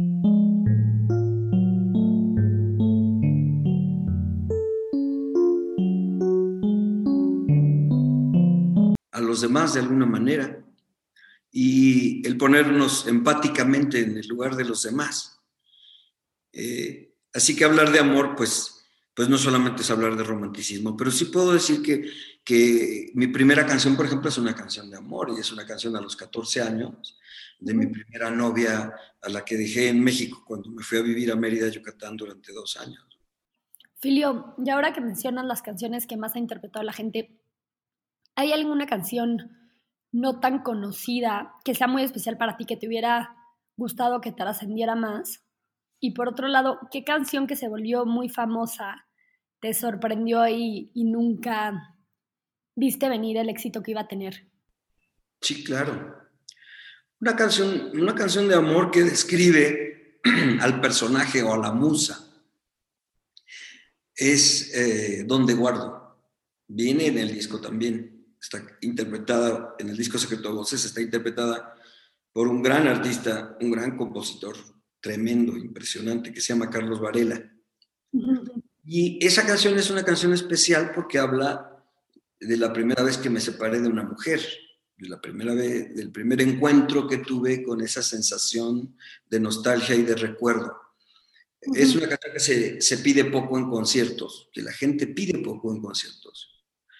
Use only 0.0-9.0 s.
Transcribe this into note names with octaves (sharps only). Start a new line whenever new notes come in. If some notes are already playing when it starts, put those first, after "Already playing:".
Already playing: F3
G#3
A2
F4
F#3
A3
G#2
A3
D3
F#3
F2
A4
C#4
F4
F#3
F#4
G#3
C#4
D3
B3
F3
G#3